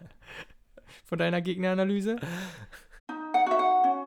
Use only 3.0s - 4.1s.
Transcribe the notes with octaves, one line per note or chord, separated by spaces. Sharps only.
D#4
F#5
F#4 E5
F#5
C#4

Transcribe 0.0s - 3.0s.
von deiner Gegneranalyse.